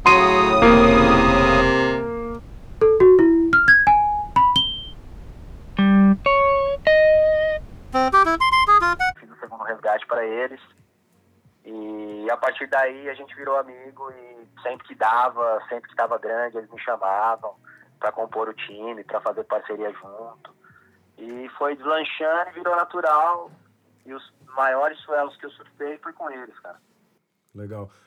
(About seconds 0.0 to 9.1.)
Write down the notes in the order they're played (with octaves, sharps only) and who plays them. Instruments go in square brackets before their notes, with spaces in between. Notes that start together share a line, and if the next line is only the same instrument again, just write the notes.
[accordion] A2 C#3 D#6 [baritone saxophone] F#3 [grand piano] C6 D#7
[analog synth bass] E1 [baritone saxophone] C3 [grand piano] A#3
[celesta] A4
F#4
E4
F6
G#6
G#5
B5
G7
[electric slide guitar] G3
C#5
D#5
[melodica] C4
G4
E4
C6
C6
G#4
F4
F#5